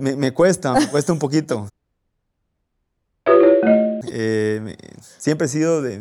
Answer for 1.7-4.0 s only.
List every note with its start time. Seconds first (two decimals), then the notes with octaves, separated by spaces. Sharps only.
3.26 F4 G4 B4 C#5 E5
3.40 E4 C#5
3.63 A3 D#5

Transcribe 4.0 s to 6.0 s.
Me, siempre he sido de,